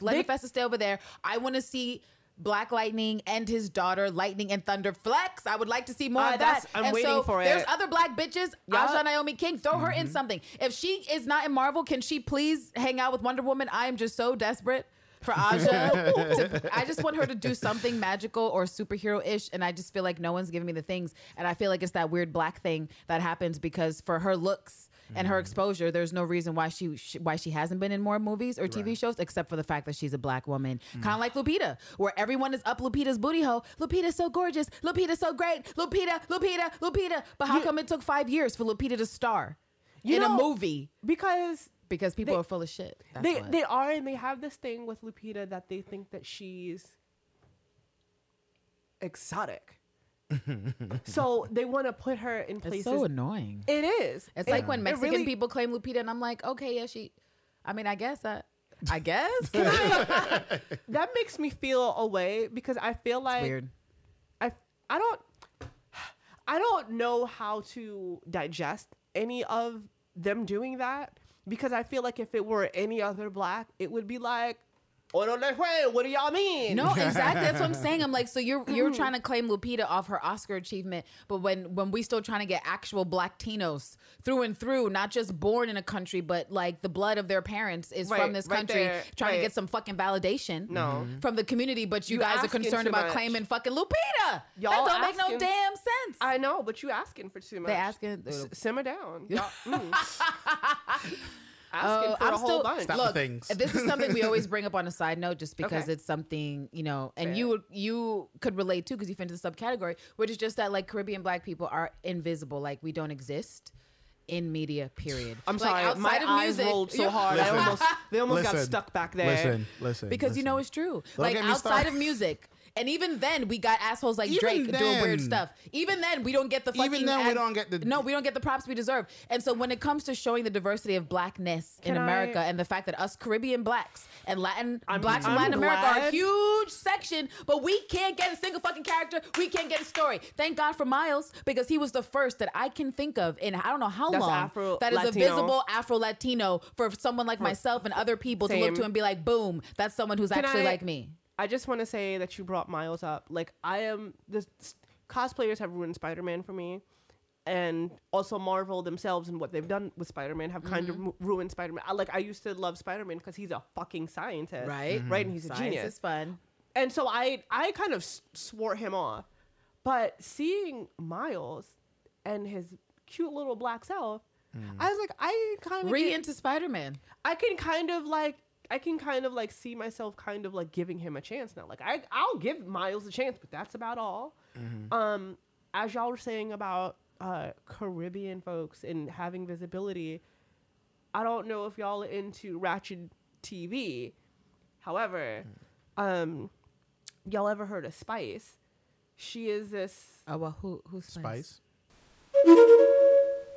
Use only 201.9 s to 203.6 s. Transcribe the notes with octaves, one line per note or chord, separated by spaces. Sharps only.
C#5
E4
A#4
A#4
C#5